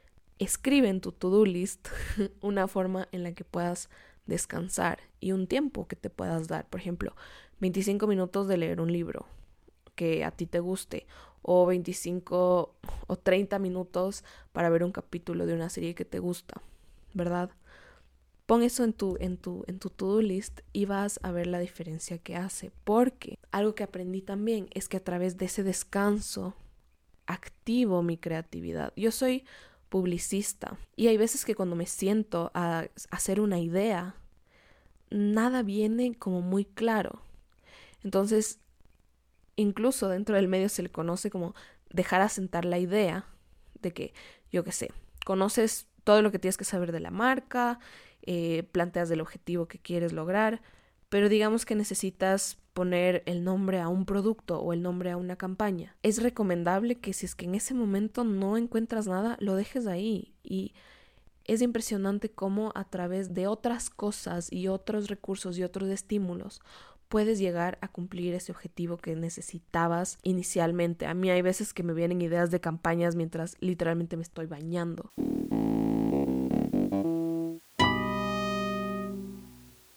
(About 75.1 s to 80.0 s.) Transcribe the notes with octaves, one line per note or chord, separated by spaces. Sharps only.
D#1
A1
C#2
C2
D1
G1
G2
E3
B1 G3 D#5 G#5 B5 D6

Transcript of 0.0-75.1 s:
escribe en tu to-do list una forma en la que puedas descansar y un tiempo que te puedas dar. Por ejemplo, 25 minutos de leer un libro que a ti te guste o 25 o 30 minutos para ver un capítulo de una serie que te gusta, ¿verdad? Pon eso en tu, en tu, en tu to-do list y vas a ver la diferencia que hace. Porque algo que aprendí también es que a través de ese descanso activo mi creatividad. Yo soy publicista y hay veces que cuando me siento a hacer una idea, nada viene como muy claro. Entonces, incluso dentro del medio se le conoce como dejar asentar la idea de que, yo qué sé, conoces todo lo que tienes que saber de la marca, eh, planteas el objetivo que quieres lograr, pero digamos que necesitas poner el nombre a un producto o el nombre a una campaña. Es recomendable que si es que en ese momento no encuentras nada, lo dejes ahí y es impresionante cómo a través de otras cosas y otros recursos y otros estímulos puedes llegar a cumplir ese objetivo que necesitabas inicialmente. A mí hay veces que me vienen ideas de campañas mientras literalmente me estoy bañando.